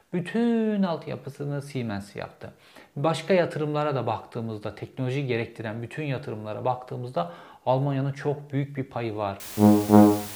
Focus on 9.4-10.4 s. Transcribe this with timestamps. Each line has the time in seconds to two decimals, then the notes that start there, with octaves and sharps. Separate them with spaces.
9.58 G#2
9.89 G#2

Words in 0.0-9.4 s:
Bütün altyapısını Siemens yaptı. Başka yatırımlara da baktığımızda, teknoloji gerektiren bütün yatırımlara baktığımızda Almanya'nın çok büyük bir payı var.